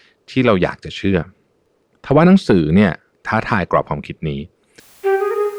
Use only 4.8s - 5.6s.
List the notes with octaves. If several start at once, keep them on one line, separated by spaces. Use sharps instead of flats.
G4
G#4
A#4
G#4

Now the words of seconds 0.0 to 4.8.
ที่เราอยากจะเชื่อทว่าหนังสือเนี่ยท้าทายกรอบความคิดนี้